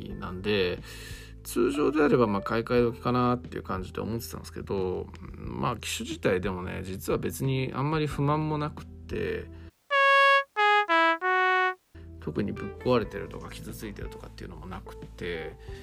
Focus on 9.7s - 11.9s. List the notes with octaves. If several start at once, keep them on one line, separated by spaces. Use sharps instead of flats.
C#5
G#4
E4
F#4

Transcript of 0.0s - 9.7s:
なんで、通常であればまあ買い替え時かなっていう感じで思ってたんですけど、まあ機種自体でもね、実は別にあんまり不満もなくって、